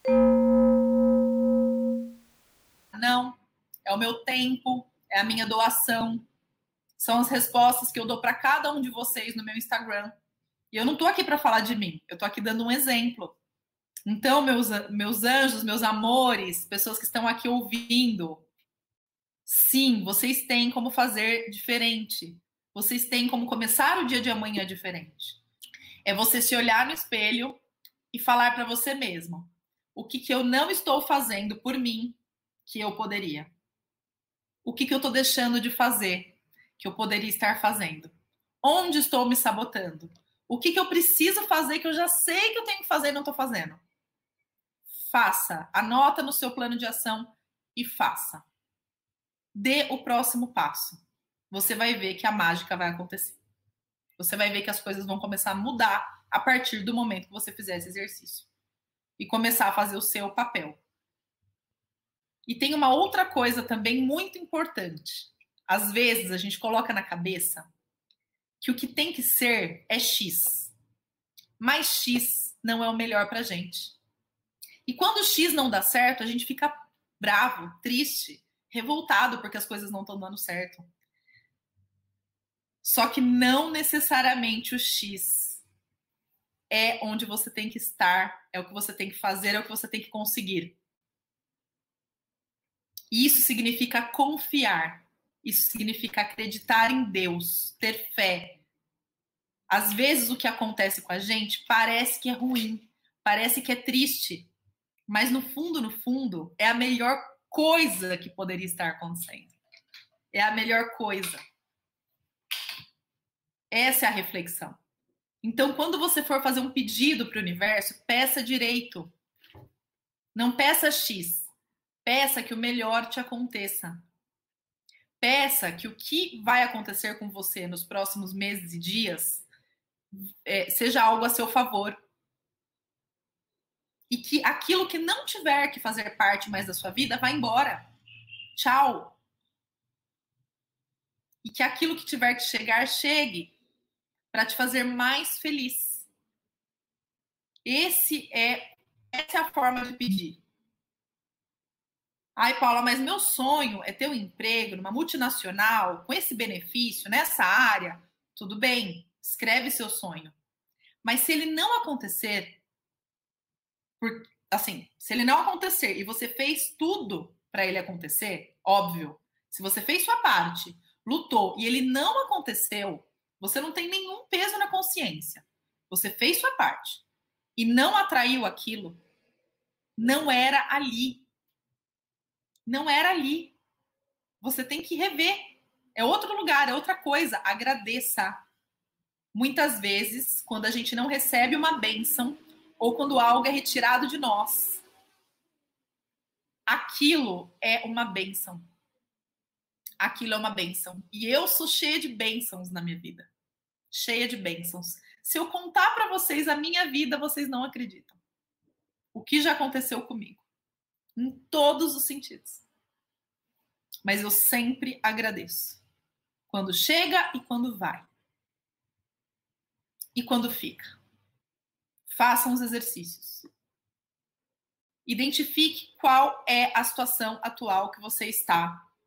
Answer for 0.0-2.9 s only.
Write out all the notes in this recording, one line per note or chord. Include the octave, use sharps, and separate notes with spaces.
A#3 C5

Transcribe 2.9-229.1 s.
Não. É o meu tempo, é a minha doação. São as respostas que eu dou para cada um de vocês no meu Instagram. E eu não estou aqui para falar de mim, eu estou aqui dando um exemplo. Então, meus, meus anjos, meus amores, pessoas que estão aqui ouvindo, sim, vocês têm como fazer diferente. Vocês têm como começar o dia de amanhã diferente. É você se olhar no espelho e falar para você mesmo: o que, que eu não estou fazendo por mim que eu poderia? O que, que eu estou deixando de fazer que eu poderia estar fazendo? Onde estou me sabotando? O que, que eu preciso fazer que eu já sei que eu tenho que fazer e não estou fazendo? Faça. Anota no seu plano de ação e faça. Dê o próximo passo. Você vai ver que a mágica vai acontecer. Você vai ver que as coisas vão começar a mudar a partir do momento que você fizer esse exercício. E começar a fazer o seu papel. E tem uma outra coisa também muito importante. Às vezes a gente coloca na cabeça que o que tem que ser é X. Mas X não é o melhor para gente. E quando o X não dá certo, a gente fica bravo, triste, revoltado porque as coisas não estão dando certo. Só que não necessariamente o X é onde você tem que estar, é o que você tem que fazer, é o que você tem que conseguir. Isso significa confiar. Isso significa acreditar em Deus, ter fé. Às vezes o que acontece com a gente parece que é ruim, parece que é triste, mas no fundo, no fundo, é a melhor coisa que poderia estar acontecendo. É a melhor coisa. Essa é a reflexão. Então, quando você for fazer um pedido para o universo, peça direito. Não peça X. Peça que o melhor te aconteça. Peça que o que vai acontecer com você nos próximos meses e dias é, seja algo a seu favor e que aquilo que não tiver que fazer parte mais da sua vida vai embora. Tchau. E que aquilo que tiver que chegar, chegue para te fazer mais feliz. Esse é essa é a forma de pedir. Ai, Paula, mas meu sonho é ter um emprego numa multinacional com esse benefício nessa área. Tudo bem, escreve seu sonho. Mas se ele não acontecer, por, assim, se ele não acontecer e você fez tudo para ele acontecer, óbvio, se você fez sua parte, lutou e ele não aconteceu, você não tem nenhum peso na consciência. Você fez sua parte e não atraiu aquilo, não era ali. Não era ali. Você tem que rever. É outro lugar, é outra coisa. Agradeça. Muitas vezes, quando a gente não recebe uma bênção, ou quando algo é retirado de nós. Aquilo é uma bênção. aquilo é uma bênção. E eu sou cheia de bênçãos na minha vida. Cheia de bênçãos. Se eu contar para vocês a minha vida, vocês não acreditam. O que já aconteceu comigo. Em todos os sentidos. Mas eu sempre agradeço. Quando chega e quando vai. E quando fica. Façam os exercícios. Identifique qual é a situação atual que você está